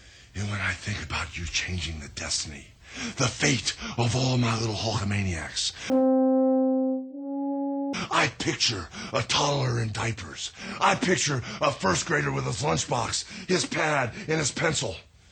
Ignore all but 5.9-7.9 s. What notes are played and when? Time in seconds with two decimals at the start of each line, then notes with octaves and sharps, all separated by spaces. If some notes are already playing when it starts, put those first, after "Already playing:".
Already playing: C4
7.13 C#4